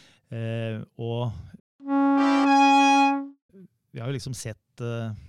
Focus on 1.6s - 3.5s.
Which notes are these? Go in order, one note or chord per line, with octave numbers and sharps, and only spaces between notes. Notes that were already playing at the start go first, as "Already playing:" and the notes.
C#4
C4 E4 G4
G#5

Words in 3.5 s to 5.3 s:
vi har jo liksom sett